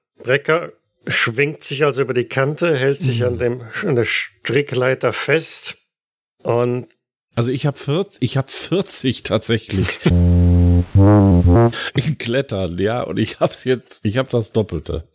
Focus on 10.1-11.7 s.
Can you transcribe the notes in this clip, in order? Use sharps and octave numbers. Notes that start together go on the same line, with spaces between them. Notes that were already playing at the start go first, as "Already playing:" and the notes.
Already playing: F2
G2
G#2
G2
F2
F2
A#2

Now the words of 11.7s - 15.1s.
in Klettern, ja, und ich hab's jetzt, ich habe das Doppelte.